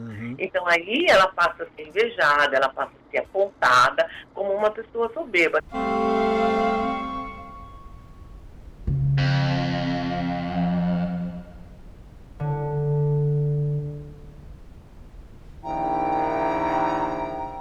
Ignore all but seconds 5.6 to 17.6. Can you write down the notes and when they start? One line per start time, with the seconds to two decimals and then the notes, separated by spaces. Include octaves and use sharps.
5.73 G3 A3 C4 F5 C#6
8.87 C#3
9.18 F2
12.40 D3
15.64 A#1 D#3 E4 G5 A#5